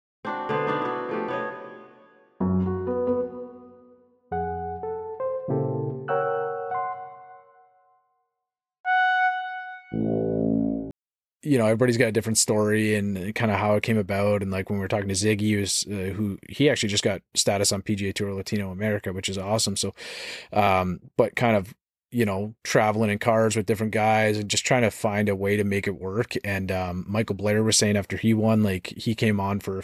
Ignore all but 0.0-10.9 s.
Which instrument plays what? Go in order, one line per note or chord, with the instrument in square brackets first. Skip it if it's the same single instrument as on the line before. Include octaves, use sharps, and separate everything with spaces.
[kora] C4 D4 F#4
D3 B3 B4 C5
B3 D4 D#4
E4 F#4
F3 A3 G4
B3 C#5 D#5
[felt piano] F#2
F#4
B3
B3
[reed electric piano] F2 G#4 F#5
A4
C5
A#2 C#3 A#3 E4 G4 A4
A#4 C#5 F#5 G5 E6 F#6
F#5 C6
[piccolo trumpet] F#5
[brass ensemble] A1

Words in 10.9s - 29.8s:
you know everybody's got a different story and kind of how it came about. And like when we were talking to Ziggy was, uh, who he actually just got status on PGA Tour Latino America which is awesome. So um but kind of you know traveling in cars with different guys and just trying to find a way to make it work. And um Michael Blair was saying after he won like he came on for a